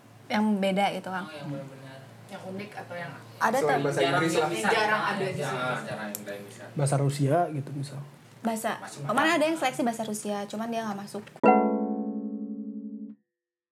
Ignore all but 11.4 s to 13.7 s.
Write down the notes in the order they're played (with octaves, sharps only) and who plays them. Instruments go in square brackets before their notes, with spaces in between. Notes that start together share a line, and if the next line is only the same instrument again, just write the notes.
[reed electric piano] G#3 A3 C#4 [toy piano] F4 B4 F#5